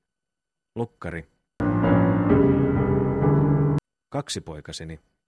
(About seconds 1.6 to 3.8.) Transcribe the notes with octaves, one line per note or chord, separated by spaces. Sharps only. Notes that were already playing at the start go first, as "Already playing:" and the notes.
Already playing: A1 G2 F3 A#3 C#4
A1 G2 F3 A#3 C#4
F1 E2 C#3 G3
F1 E2 C#3 G3
E1 D2 C#3 E3 G3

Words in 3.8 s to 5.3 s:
Kaksi poikaseni,